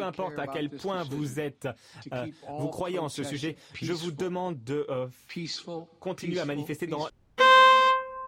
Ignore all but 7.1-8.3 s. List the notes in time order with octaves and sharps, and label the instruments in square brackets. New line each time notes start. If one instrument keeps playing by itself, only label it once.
[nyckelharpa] C5